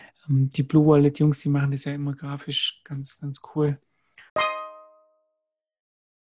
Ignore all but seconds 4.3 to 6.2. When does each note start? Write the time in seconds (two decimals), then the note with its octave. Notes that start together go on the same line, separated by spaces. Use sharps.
4.36 D#5 C6 D#6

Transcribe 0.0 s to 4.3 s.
die Blue Wallet Jungs, die machen das ja immer grafisch ganz, ganz cool.